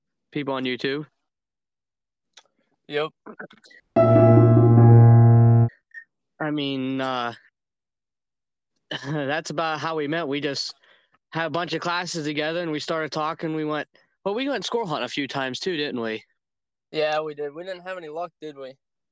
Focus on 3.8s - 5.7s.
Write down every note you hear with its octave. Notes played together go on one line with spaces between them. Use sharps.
A#2 E5
A#2
A#2
A#2
A#2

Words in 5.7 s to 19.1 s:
I mean, uh, that's about how we met. We just had a bunch of classes together and we started talking. We went, well, we went squirrel hunt a few times too, didn't we? Yeah, we did. We didn't have any luck, did we?